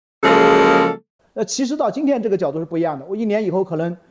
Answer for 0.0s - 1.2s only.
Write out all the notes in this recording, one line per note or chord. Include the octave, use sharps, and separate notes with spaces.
C#3 F3 F#3 G#3 A#3 A4